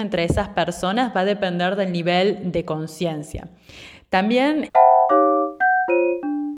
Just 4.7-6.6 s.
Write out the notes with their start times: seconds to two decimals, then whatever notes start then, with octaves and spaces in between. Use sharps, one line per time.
4.75 C5 E5 F#5 G5 A5 B5
5.09 D#4 G4 C#5 F5 D6
5.60 F#5 G6
5.88 F4 C5 C#5 D#7
6.23 D4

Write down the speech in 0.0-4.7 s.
entre esas personas va a depender del nivel de conciencia. También